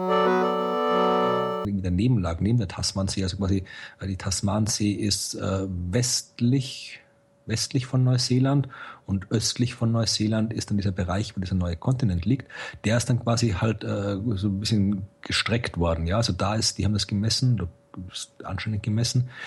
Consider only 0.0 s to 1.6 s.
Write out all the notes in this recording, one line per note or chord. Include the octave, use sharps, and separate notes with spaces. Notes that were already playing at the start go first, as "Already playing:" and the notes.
Already playing: F#3
A4 D5
B3 F#4 B4
A4 D5
B3
F#3
B2